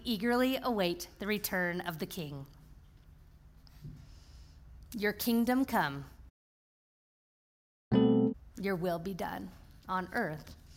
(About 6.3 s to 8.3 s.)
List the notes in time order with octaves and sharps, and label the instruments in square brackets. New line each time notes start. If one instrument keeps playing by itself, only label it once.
[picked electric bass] B2 G3 B3 [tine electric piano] A3 C4 A4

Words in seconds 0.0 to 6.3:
eagerly await the return of the King. Your kingdom come,